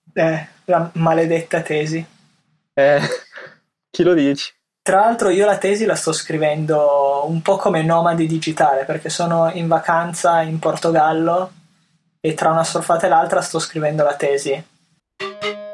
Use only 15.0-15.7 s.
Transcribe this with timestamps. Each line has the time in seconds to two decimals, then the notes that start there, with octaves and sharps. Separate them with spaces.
15.20 G#3 G4
15.42 G#3 G#4